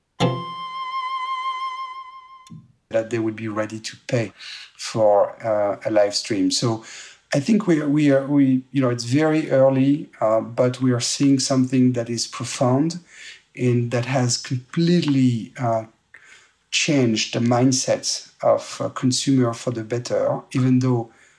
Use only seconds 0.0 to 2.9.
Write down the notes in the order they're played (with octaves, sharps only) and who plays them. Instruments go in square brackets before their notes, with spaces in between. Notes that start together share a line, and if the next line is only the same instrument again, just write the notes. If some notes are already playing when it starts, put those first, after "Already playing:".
[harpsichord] C3 E3 F3 [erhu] C6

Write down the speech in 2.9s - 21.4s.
that they would be ready to pay for uh, a live stream. So I think we are, we are, we, you know, it's very early, uh, but we are seeing something that is profound and that has completely uh, changed the mindsets of uh, consumer for the better, even though